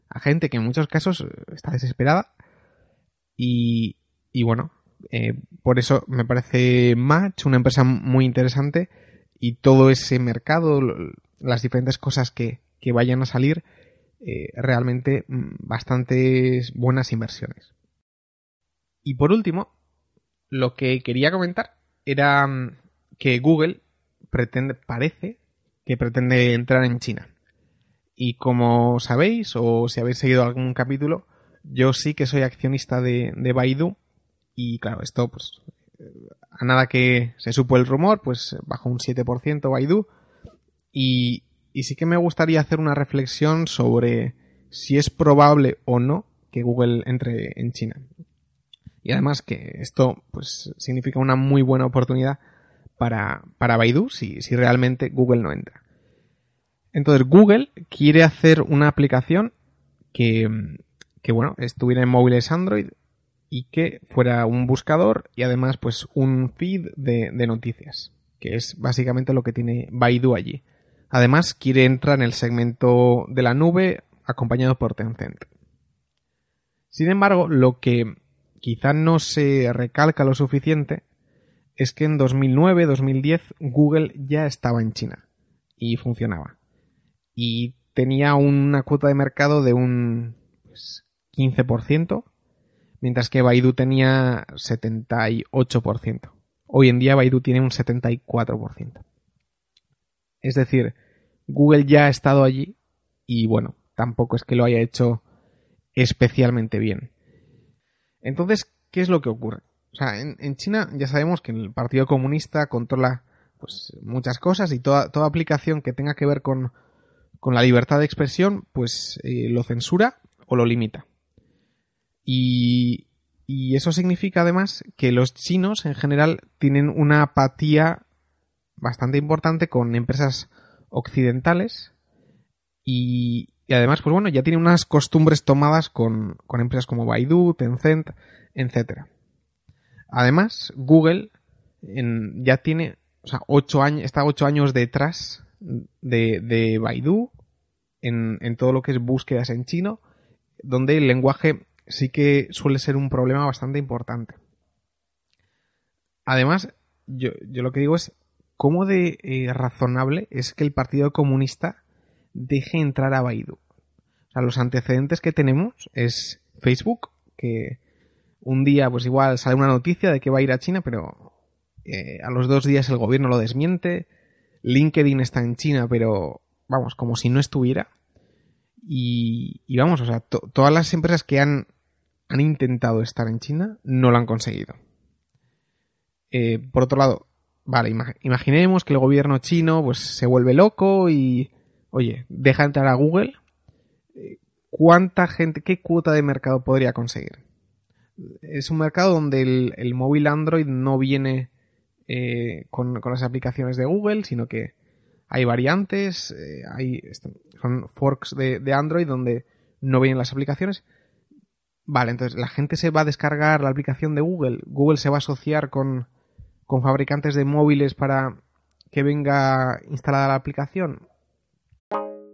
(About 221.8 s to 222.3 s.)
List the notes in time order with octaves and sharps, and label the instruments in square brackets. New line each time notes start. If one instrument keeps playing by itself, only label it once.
[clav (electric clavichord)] G#3 D#4 G#4 C#5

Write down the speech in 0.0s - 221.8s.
gente que en muchos casos está desesperada y, y bueno, eh, por eso me parece Match una empresa muy interesante y todo ese mercado, las diferentes cosas que, vayan a salir, eh, realmente mm, bastantes buenas inversiones. Y por último, lo que quería comentar era mm, que Google pretende, parece que pretende entrar en China. Y como sabéis, o si habéis seguido algún capítulo, yo sí que soy accionista de, Baidu. Y claro, esto pues a nada que se supo el rumor, pues bajó un 7% Baidu. Y, y sí que me gustaría hacer una reflexión sobre si es probable o no que Google entre en China. Y además que esto pues significa una muy buena oportunidad para, para Baidu si, si realmente Google no entra. Entonces Google quiere hacer una aplicación que, que bueno, estuviera en móviles Android y que fuera un buscador y además pues un feed de, noticias, que es básicamente lo que tiene Baidu allí. Además quiere entrar en el segmento de la nube acompañado por Tencent. Sin embargo, lo que quizá no se recalca lo suficiente es que en 2009-2010 Google ya estaba en China y funcionaba. Y tenía una cuota de mercado de un 15%, pues, mientras que Baidu tenía 78%. Hoy en día Baidu tiene un 74%. Es decir, Google ya ha estado allí y bueno, tampoco es que lo haya hecho especialmente bien. Entonces, ¿qué es lo que ocurre? O sea, en, China ya sabemos que el Partido Comunista controla pues muchas cosas y toda, toda aplicación que tenga que ver con, la libertad de expresión, pues eh, lo censura o lo limita. Y, eso significa además que los chinos en general tienen una apatía bastante importante con empresas occidentales Y, y además, pues bueno, ya tiene unas costumbres tomadas con, con empresas como Baidu, Tencent, etcétera. Además, Google ya tiene, o sea, ocho años, está ocho años detrás de, de Baidu en, en todo lo que es búsquedas en chino, donde el lenguaje sí que suele ser un problema bastante importante. Además, yo, yo lo que digo es, ¿cómo de eh, razonable es que el Partido Comunista deje entrar a Baidu? O sea, los antecedentes que tenemos es Facebook, que un día pues igual sale una noticia de que va a ir a China, pero eh, a los dos días el gobierno lo desmiente. LinkedIn está en China, pero vamos, como si no estuviera. Y, vamos, o sea, to- todas las empresas que han, han intentado estar en China no lo han conseguido. Eh, por otro lado, vale, ima- imaginemos que el gobierno chino pues se vuelve loco y, oye, deja entrar a Google. ¿Cuánta gente, qué cuota de mercado podría conseguir? Es un mercado donde el, móvil Android no viene eh, con, las aplicaciones de Google, sino que hay variantes, eh, hay son forks de, Android donde no vienen las aplicaciones. Vale, entonces la gente se va a descargar la aplicación de Google, Google se va a asociar con fabricantes de móviles para que venga instalada la aplicación.